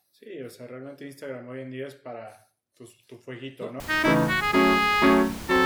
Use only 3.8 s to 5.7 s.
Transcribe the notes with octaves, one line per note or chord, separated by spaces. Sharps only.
D#4
C#3 E3 A3 D#4 E4
F#4
G#4
F#3 A3 C#4 G#4
F#3 A3 C#4
F#3 C4 A4